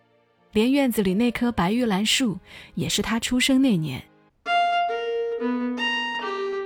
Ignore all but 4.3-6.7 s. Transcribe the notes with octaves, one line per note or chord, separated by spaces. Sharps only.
F5
A#4
B3
A#5
G4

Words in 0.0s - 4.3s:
连院子里那棵白玉兰树也是他出生那年，